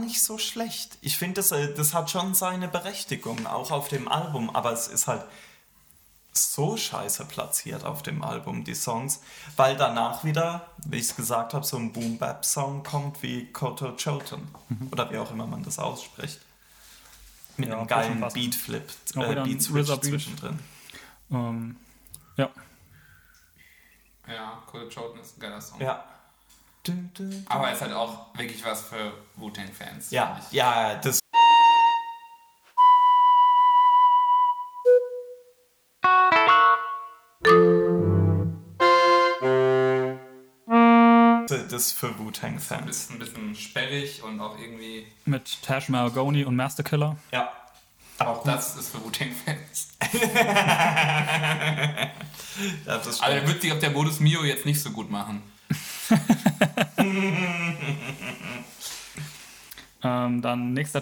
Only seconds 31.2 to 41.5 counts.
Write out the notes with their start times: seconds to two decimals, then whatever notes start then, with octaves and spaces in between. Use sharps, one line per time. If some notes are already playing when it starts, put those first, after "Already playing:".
31.35 A#5
32.78 B5
34.85 B4
36.04 F#4
36.32 E4 A4
36.47 A#4 F5 C#6 E6 F#6
37.45 F3 A4 D6 D#6
37.95 G2 E3
38.80 F4 C5
39.42 C3
40.70 A#3